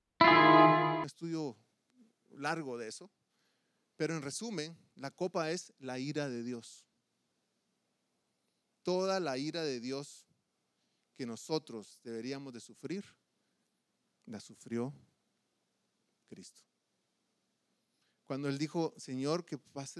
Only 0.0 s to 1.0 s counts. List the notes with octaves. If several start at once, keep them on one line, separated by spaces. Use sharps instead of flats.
D#3 E4 F4 G#4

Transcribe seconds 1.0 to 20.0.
estudio largo de eso. Pero en resumen, la copa es la ira de Dios. Toda la ira de Dios que nosotros deberíamos de sufrir, la sufrió Cristo. Cuando Él dijo, Señor, que pase